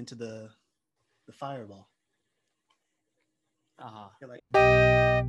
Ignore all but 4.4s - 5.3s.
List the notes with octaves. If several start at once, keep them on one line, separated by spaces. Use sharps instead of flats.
B1 G4 D#5 G5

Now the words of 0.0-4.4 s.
into the the fireball. Uh-huh. Like,